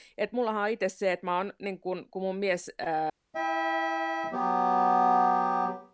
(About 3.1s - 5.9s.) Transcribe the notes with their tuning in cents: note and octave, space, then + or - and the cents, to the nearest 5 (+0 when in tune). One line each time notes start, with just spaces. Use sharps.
E4 +0 E5 -30 G5 +30
F#3 +0 B3 +0 G4 +0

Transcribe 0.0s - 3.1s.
Et mullahan on itse se, että mä oon, niin kun, kun mun mies äh,